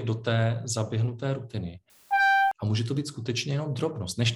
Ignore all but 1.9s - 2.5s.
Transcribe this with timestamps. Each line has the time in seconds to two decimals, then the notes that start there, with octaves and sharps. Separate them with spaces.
2.12 G5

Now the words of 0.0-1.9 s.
do té zaběhnuté rutiny